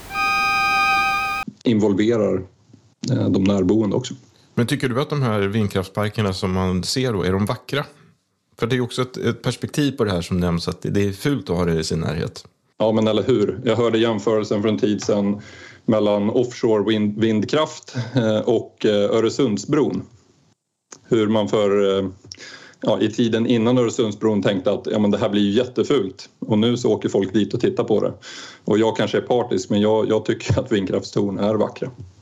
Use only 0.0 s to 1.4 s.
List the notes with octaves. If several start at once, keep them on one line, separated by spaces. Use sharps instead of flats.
G5 D#6